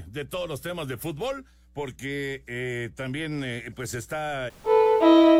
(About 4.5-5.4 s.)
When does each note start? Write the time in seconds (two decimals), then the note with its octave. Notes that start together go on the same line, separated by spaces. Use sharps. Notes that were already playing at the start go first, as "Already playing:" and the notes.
4.66 A4 B4
5.01 E4 D#5